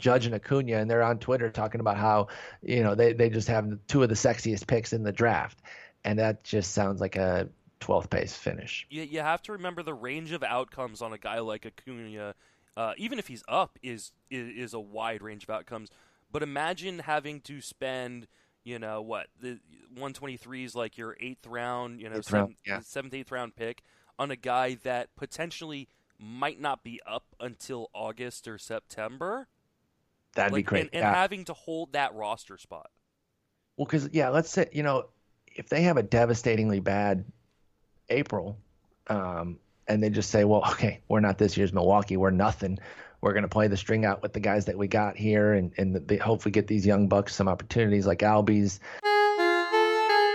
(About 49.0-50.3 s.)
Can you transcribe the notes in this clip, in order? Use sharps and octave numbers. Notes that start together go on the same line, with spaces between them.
G#4
F4
A4
G#4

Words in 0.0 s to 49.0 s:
Judge and Acuna, and they're on Twitter talking about how, you know, they, they just have two of the sexiest picks in the draft. And that just sounds like a 12th pace finish. You, you have to remember the range of outcomes on a guy like Acuna, uh, even if he's up, is, is is a wide range of outcomes. But imagine having to spend, you know, what the 123 is like your eighth round, you know, Eighth round, seventh, yeah. seventh, eighth round pick on a guy that potentially might not be up until August or September. That'd Like, be great. And, and Yeah. having to hold that roster spot. Well, because yeah, let's say you know if they have a devastatingly bad April, um, and they just say, well, okay, we're not this year's Milwaukee, we're nothing. We're going to play the string out with the guys that we got here, and and they hopefully get these young bucks some opportunities like Albies